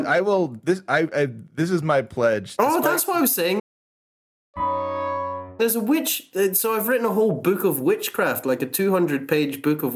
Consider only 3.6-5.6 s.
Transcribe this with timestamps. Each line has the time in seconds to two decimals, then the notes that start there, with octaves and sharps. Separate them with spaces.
4.57 F#2 D#4 C#5 B5